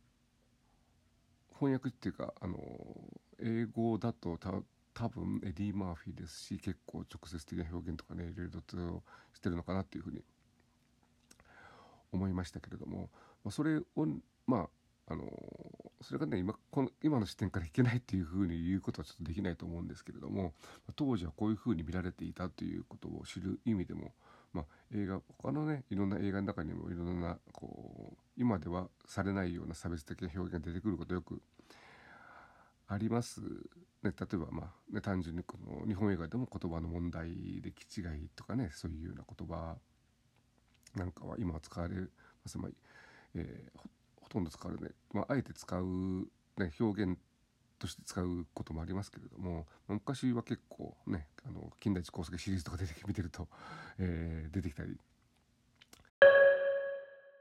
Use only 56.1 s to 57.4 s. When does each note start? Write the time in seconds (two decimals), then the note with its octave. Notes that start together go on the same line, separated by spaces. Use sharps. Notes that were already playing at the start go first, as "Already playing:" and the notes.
56.22 C#5